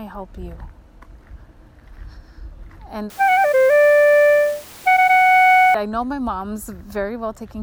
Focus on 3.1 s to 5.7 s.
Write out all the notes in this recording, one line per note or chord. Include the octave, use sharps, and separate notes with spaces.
G5
F#5
G5
D5
C5
D5
F#5
F#5
F#5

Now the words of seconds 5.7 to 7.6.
I know my mom's very well taken